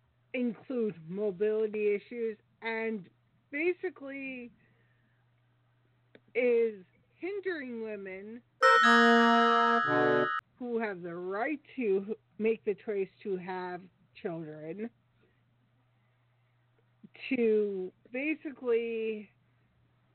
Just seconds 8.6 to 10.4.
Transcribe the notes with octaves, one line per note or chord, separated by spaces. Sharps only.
A#4 C5 E6 F#6 A#6
A#3 D#6 G#6
B2 D3